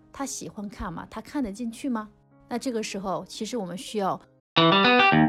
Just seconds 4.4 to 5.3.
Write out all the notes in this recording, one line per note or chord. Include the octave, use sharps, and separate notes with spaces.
E3
G3
B3
G4
D#2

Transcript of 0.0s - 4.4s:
他喜欢看吗？他看得进去吗？那这个时候，其实我们需要。